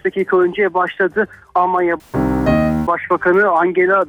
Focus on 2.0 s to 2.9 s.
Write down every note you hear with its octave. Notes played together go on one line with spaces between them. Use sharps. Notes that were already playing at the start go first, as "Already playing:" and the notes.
C2 C3 D#3
D#2 D#3 D#5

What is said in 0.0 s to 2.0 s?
dakika önce başladı. Almanya